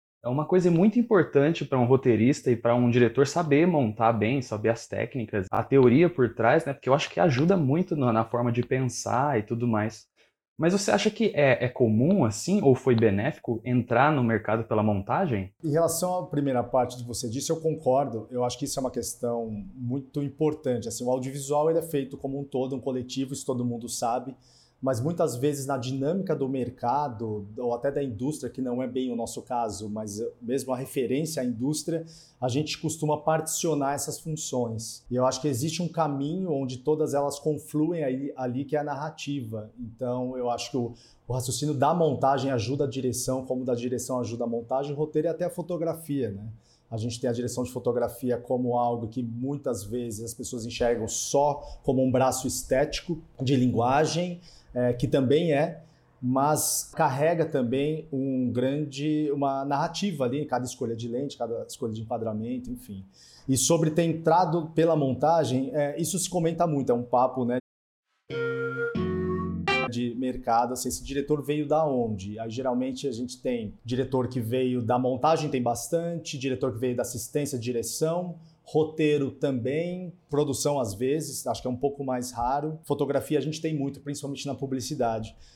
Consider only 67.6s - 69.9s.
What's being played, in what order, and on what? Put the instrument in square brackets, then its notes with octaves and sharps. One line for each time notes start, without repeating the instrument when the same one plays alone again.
[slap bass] C3 [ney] A#4
[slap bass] F2 D#3 A3 [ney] F#4
[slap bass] D#2 [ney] C4 [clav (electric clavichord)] G4 G5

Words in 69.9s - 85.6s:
de mercado, assim, esse diretor veio da onde? Aí, geralmente a gente tem diretor que veio da montagem, tem bastante, diretor que veio da assistência, direção, roteiro também, produção às vezes, acho que é um pouco mais raro. Fotografia a gente tem muito, principalmente na publicidade.